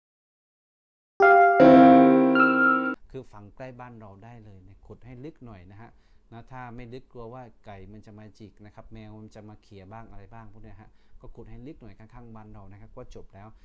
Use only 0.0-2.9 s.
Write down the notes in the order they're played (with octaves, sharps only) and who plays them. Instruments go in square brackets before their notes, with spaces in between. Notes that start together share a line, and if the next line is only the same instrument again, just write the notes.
[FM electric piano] G4 F5
[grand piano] D#3 C4 E4
[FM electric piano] E6 F6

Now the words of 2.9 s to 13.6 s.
คือฝังใกล้บ้านเราได้เลยนะขุดให้ลึกหน่อยนะฮะนะถ้าไม่ลึกกลัวว่าไก่มันจะมาจิกนะครับ แมวมันจะมาเขี่ยบ้างอะไรบ้างพวกนี้ฮะก็ขุดให้ลึกหน่อยข้างๆบ้านเรานะครับ ก็จบแล้ว